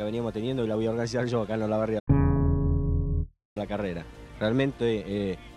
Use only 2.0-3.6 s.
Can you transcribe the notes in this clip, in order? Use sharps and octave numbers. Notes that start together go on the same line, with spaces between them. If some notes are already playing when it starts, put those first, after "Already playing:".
D#1 E2 C#3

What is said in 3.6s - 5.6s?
la carrera realmente eh,